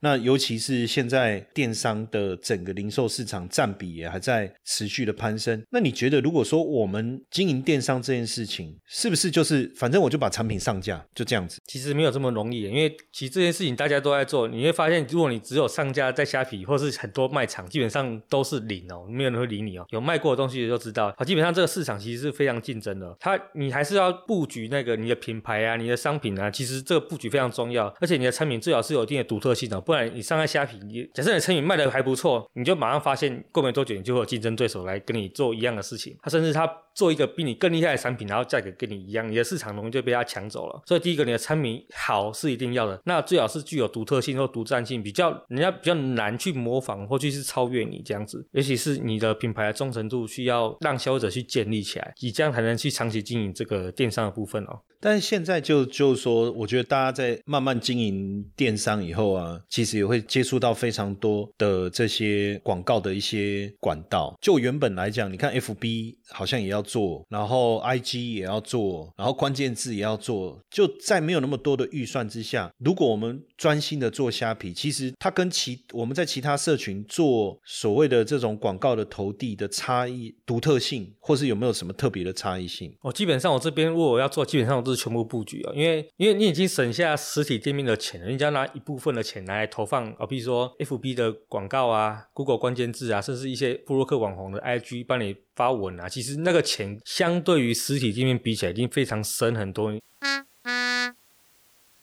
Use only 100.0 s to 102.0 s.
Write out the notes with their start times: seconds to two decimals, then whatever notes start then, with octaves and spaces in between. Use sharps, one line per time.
100.23 C#4
100.66 B3